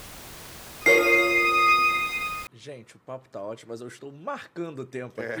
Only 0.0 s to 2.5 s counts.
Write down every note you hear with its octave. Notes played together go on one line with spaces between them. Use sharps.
F4 A#4 C#5 D#6 C7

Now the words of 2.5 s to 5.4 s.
Gente, o papo tá ótimo, mas eu estou marcando o tempo aqui.